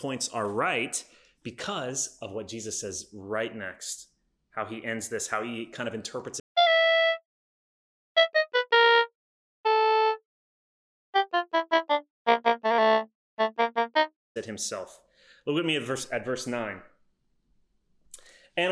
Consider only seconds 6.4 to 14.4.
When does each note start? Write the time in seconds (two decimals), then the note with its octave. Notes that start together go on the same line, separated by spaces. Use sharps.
6.57 F5
6.66 E5
8.17 E5
8.35 D#5
8.54 B4
8.73 A#4
9.66 A4
11.15 G4
11.34 F4
11.53 E4
11.72 E4
11.90 D4
12.28 A#3
12.46 A#3
12.65 A3
12.71 A#3
12.79 A3
13.39 A3
13.59 A#3
13.77 A#3
13.96 D#4